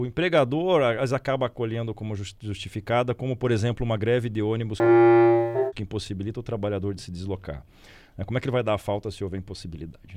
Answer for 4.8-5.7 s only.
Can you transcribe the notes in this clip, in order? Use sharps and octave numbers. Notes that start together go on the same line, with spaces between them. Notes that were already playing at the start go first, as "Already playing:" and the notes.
Already playing: A#2
C3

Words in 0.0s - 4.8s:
o empregador as acaba acolhendo como justificada, como, por exemplo, uma greve de ônibus